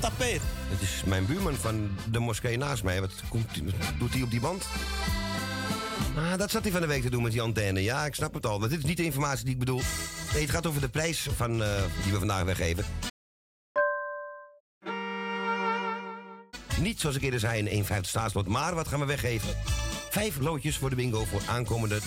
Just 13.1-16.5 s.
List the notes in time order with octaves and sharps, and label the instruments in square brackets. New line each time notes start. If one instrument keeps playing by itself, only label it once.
[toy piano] D5 [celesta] C6 G6
[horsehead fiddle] G3 A#4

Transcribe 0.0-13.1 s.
tapijt. Het is mijn buurman van de moskee naast mij. Wat, komt, wat doet hij op die band? Ah, dat zat hij van de week te doen met die antenne. Ja, ik snap het al. Maar dit is niet de informatie die ik bedoel. Het gaat over de prijs van, eh, die we vandaag weggeven.